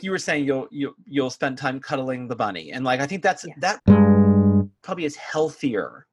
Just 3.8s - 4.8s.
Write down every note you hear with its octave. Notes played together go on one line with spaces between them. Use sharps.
G2 G#3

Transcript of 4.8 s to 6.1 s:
probably is healthier